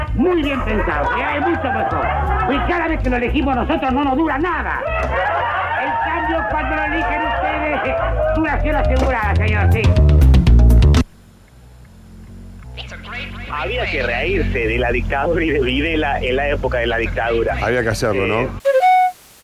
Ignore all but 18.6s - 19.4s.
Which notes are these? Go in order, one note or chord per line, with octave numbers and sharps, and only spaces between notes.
C#5
C5
F#5